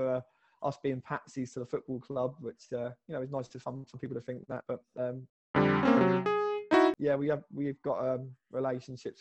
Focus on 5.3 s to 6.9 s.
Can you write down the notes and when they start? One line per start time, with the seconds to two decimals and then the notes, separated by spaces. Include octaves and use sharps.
5.54 F2 D3 G3
5.83 A#3 C4 C#4
5.97 C3 F#3
6.26 G#4
6.71 D#4 E4 F#4